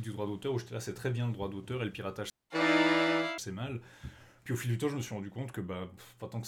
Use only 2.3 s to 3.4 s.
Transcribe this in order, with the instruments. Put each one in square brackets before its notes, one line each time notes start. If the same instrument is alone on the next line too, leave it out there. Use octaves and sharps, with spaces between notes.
[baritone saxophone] E3 [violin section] D#4 D5 [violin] E4 F5